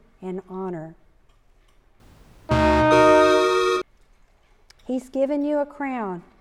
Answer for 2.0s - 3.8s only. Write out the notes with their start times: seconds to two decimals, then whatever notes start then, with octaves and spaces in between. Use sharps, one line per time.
2.51 D2 B2 D#4
2.91 F#4 A#4 D#6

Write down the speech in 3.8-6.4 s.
He's given you a crown,